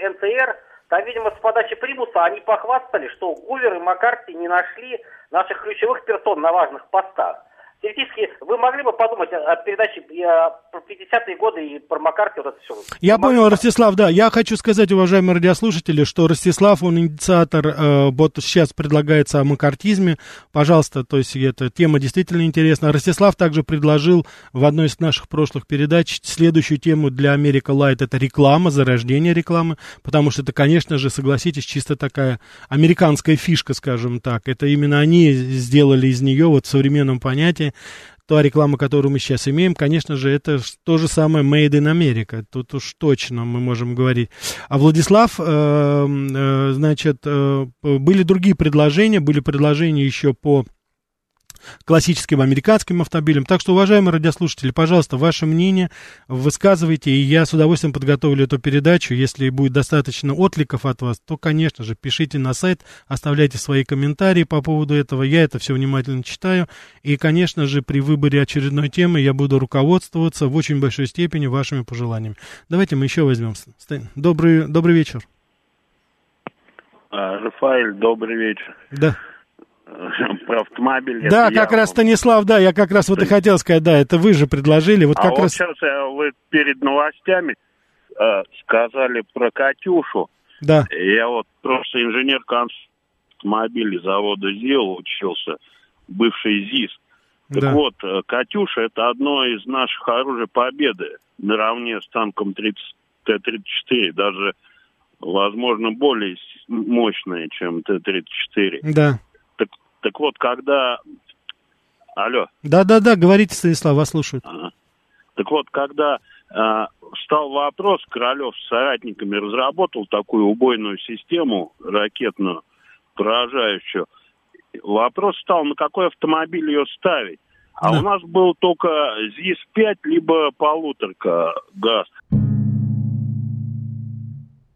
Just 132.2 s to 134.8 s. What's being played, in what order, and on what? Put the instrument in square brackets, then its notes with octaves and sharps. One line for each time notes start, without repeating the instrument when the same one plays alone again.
[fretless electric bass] A2 C#3 G#3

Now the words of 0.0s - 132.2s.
НТР, там, видимо, с подачи Примуса они похвастали, что Гувер и Маккарти не нашли наших ключевых персон на важных постах теоретически вы могли бы подумать о передаче про 50-е годы и про Маккарти, вот это все. Я вы понял, Ростислав, да. Я хочу сказать, уважаемые радиослушатели, что Ростислав, он инициатор, э, вот сейчас предлагается о маккартизме. Пожалуйста, то есть эта тема действительно интересна. Ростислав также предложил в одной из наших прошлых передач следующую тему для Америка Лайт. Это реклама, зарождение рекламы, потому что это, конечно же, согласитесь, чисто такая американская фишка, скажем так. Это именно они сделали из нее вот в современном понятии та реклама, которую мы сейчас имеем, конечно же, это то же самое Made in America. Тут уж точно мы можем говорить. А Владислав, э, э, значит, э, были другие предложения, были предложения еще по классическим американским автомобилям. Так что, уважаемые радиослушатели, пожалуйста, ваше мнение высказывайте, и я с удовольствием подготовлю эту передачу. Если будет достаточно откликов от вас, то, конечно же, пишите на сайт, оставляйте свои комментарии по поводу этого. Я это все внимательно читаю. И, конечно же, при выборе очередной темы я буду руководствоваться в очень большой степени вашими пожеланиями. Давайте мы еще возьмем. Добрый, добрый вечер. А, Рафаэль, добрый вечер. Да. про автомобиль. Да, как я... раз Станислав, да, я как раз вот и хотел сказать, да, это вы же предложили. Вот а как вот раз... сейчас э, вы перед новостями э, сказали про Катюшу. Да. Я вот просто инженер автомобилей завода ЗИЛ учился, бывший ЗИС. Так да. вот, э, Катюша это одно из наших оружий победы наравне с танком 30 Т-34, даже, возможно, более мощное, чем Т-34. Да. Так вот, когда... Алло. Да-да-да, говорите, Станислав, вас слушают. Ага. Так вот, когда э, стал вопрос, Королев с соратниками разработал такую убойную систему ракетную, поражающую, вопрос стал, на какой автомобиль ее ставить. А да. у нас был только ЗИС-5, либо полуторка газ.